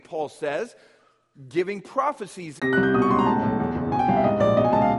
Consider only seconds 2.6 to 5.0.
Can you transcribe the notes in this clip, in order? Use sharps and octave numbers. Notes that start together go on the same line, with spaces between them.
C3 A#6
C2 F#6
G6
B2 D#6
C#6
C#2 C6
A#5
A2 A5
B1
E2
F#1
B2 G#5
G5
C2 F5
E5
G#2 D#5
A#1 D5
B2 D#5
G#5
C#2 A5
F5